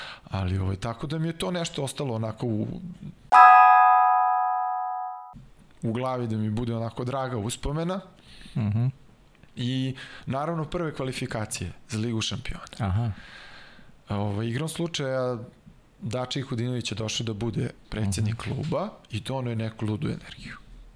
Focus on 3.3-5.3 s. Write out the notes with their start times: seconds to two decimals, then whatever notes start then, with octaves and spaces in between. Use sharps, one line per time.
3.32 F#5 G#5 B5 D#6 E6 G#6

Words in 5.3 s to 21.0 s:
u glavi, da mi bude onako draga uspomena. Mm -hmm. I, naravno, prve kvalifikacije za Ligu šampiona. Aha. Ovaj, igrom slučaja, Dači Hudinović je došao da bude predsednik mm -hmm. kluba i to ono je neku ludu energiju.